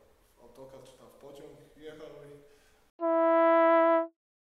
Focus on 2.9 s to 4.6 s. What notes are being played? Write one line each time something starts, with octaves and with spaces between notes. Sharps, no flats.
E4